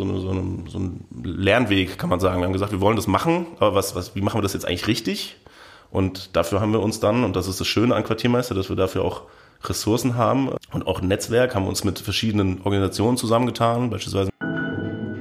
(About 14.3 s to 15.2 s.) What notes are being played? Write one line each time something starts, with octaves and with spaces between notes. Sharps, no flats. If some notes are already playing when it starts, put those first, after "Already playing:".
D2 C3 E3 F#6
F#6
B1 A2 E3
B2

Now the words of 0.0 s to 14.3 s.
eine, so, eine, so ein Lernweg, kann man sagen. Wir haben gesagt, wir wollen das machen, aber was, was, wie machen wir das jetzt eigentlich richtig? Und dafür haben wir uns dann, und das ist das Schöne an Quartiermeister, dass wir dafür auch Ressourcen haben und auch ein Netzwerk, haben uns mit verschiedenen Organisationen zusammengetan, beispielsweise